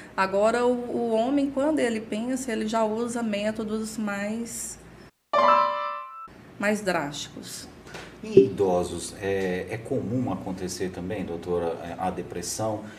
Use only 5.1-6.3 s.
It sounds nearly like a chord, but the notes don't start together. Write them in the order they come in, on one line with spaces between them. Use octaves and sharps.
D5 C6 B5 E6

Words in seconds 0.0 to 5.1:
Agora o, o homem quando ele pensa ele já usa métodos mais